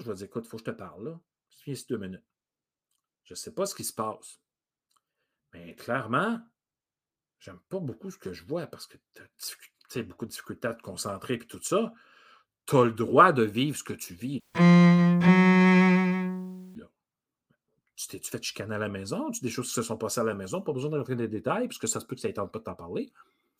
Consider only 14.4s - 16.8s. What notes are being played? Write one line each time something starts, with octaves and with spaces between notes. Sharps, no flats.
F3
F#3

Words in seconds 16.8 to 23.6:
Là. Tu t'es-tu fait chicaner à la maison? Tu des choses qui se sont passées à la maison? Pas besoin de rentrer dans les détails, puisque ça se peut que ça ne tente pas de t'en parler.